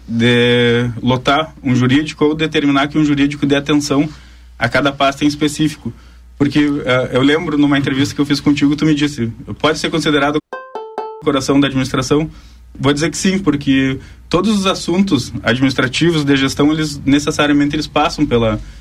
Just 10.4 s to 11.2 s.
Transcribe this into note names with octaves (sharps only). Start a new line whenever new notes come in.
C5
A4
A4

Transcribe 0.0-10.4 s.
De lotar um jurídico ou determinar que um jurídico dê atenção a cada pasta em específico. Porque uh, eu lembro numa entrevista que eu fiz contigo, tu me disse, pode ser considerado o